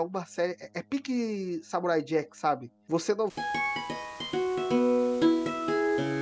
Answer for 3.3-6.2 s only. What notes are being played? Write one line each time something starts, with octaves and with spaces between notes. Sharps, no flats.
G#5
C#6
B5
D#5
C6
F#4
E5
B3
E4
E5
G#4
C#3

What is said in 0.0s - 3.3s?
uma série, é, é pique Samurai Jack, sabe? Você não